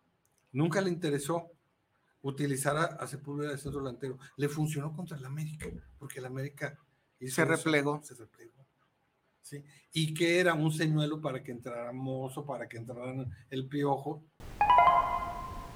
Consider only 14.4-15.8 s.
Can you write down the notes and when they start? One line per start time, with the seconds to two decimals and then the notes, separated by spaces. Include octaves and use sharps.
14.61 G#5
14.70 B5
14.78 F5
14.87 C6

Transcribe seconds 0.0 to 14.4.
Nunca le interesó utilizar a, a Sepúlveda de centro delantero. Le funcionó contra el América, porque el América Se eso, replegó. Se replegó. ¿sí? Y que era un señuelo para que entrara Mozo, para que entraran el Piojo,